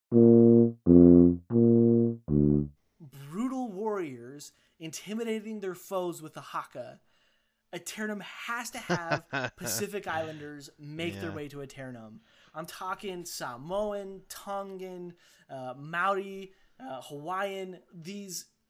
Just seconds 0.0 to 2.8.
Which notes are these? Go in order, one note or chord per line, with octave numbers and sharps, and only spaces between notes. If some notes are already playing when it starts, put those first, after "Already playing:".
A#2
F2
A#2
D2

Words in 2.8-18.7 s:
brutal warriors intimidating their foes with the haka Aeternum has to have Pacific Islanders make their way to Aeternum. I'm talking Samoan, Tongan, uh, Maori, uh, Hawaiian, these